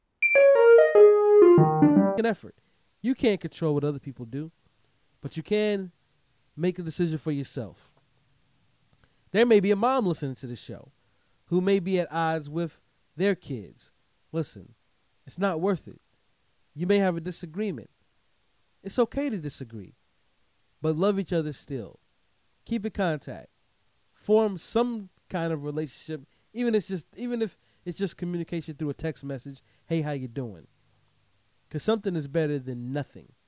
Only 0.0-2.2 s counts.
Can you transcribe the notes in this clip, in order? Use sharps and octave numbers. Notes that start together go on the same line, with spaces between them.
D7
C#5
A#4
D#5
G#4
F4
D#3
D4
G3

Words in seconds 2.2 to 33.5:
an effort. You can't control what other people do, but you can make a decision for yourself. There may be a mom listening to this show who may be at odds with their kids. Listen, it's not worth it. You may have a disagreement. It's okay to disagree, but love each other still. Keep in contact. Form some kind of relationship, even if it's just even if it's just communication through a text message. Hey, how you doing? Because something is better than nothing.